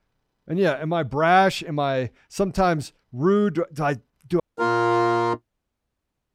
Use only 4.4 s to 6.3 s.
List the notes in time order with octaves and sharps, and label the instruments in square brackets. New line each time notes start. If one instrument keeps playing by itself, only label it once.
[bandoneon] A#2 A#3 F4 A#4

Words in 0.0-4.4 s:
And yeah, am I brash? Am I sometimes rude? Do I do